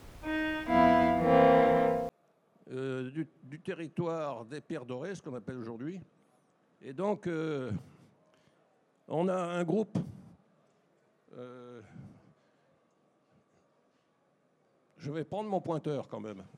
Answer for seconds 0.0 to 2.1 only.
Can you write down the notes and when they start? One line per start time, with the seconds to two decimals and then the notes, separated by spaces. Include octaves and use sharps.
0.25 D#4
0.69 F2 B3 E4 F5
1.20 E3 A#3 C4